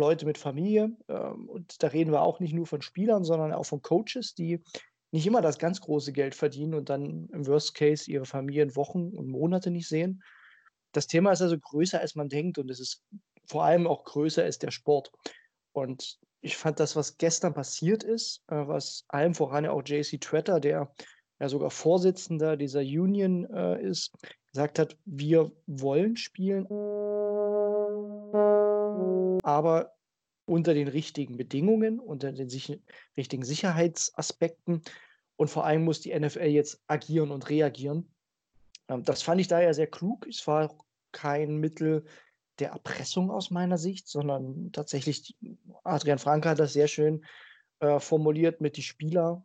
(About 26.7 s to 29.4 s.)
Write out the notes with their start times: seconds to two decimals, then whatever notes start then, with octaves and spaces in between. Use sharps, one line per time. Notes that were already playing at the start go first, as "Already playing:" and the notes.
Already playing: G#3
28.34 G#3
28.95 F#3